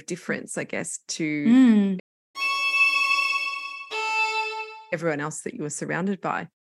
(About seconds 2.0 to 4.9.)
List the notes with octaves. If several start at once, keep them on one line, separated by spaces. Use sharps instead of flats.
C#6 E7
A4